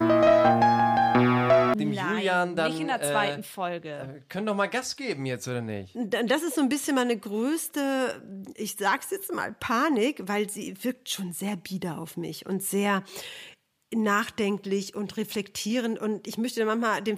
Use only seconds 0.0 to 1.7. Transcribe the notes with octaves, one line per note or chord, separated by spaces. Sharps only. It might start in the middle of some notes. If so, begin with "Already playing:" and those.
Already playing: A#2 E4
D#5
D#5
E5
A#2 G5
G#5
G#5
G5
B2
E5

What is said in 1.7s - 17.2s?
dem nein, Julian dann. Nicht in der zweiten äh, Folge. können doch mal Gas geben jetzt, oder nicht? Das ist so ein bisschen meine größte, ich sag's jetzt mal, Panik, weil sie wirkt schon sehr bieder auf mich und sehr nachdenklich und reflektierend und ich möchte dann manchmal dem